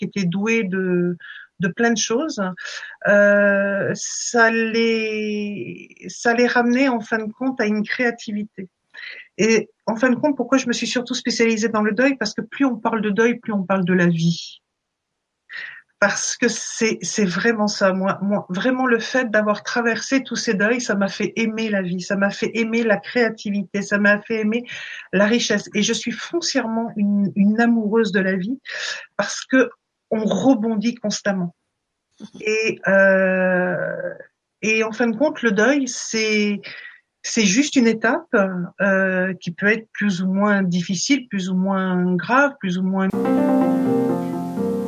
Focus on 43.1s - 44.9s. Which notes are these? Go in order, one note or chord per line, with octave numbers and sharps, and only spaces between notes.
C2 A#3
C4
C2 D4
C4
F3 C4
C3 A#3
F3 C4
F3
G2 A#3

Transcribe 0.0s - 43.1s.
qui était doué de de plein de choses, euh, ça les ça les ramenait en fin de compte à une créativité. Et en fin de compte, pourquoi je me suis surtout spécialisée dans le deuil? Parce que plus on parle de deuil, plus on parle de la vie. Parce que c'est c'est vraiment ça. Moi, moi, vraiment le fait d'avoir traversé tous ces deuils, ça m'a fait aimer la vie, ça m'a fait aimer la créativité, ça m'a fait aimer la richesse. Et je suis foncièrement une, une amoureuse de la vie parce que on rebondit constamment. Et, euh, et en fin de compte, le deuil, c'est c'est juste une étape euh, qui peut être plus ou moins difficile, plus ou moins grave, plus ou moins